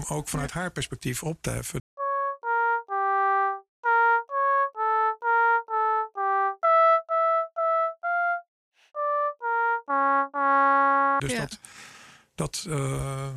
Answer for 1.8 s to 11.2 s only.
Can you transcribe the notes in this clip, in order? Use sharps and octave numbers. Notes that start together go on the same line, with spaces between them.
C#5
A#4
G4
A#4
C#5
A4
A#4
A4
G4
E5
E5
E5
F5
D5
A#4
C#4
C#4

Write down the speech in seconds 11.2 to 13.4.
Dus Ja. dat. dat eh,